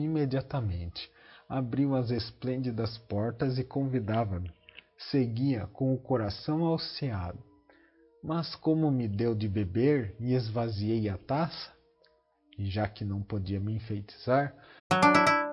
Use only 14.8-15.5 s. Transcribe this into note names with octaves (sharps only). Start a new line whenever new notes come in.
F#3
D4
E4
E4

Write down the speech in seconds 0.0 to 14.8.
imediatamente, abriu as esplêndidas portas e convidava-me. Seguia com o coração alceado. Mas como me deu de beber e esvaziei a taça, e já que não podia me enfeitiçar,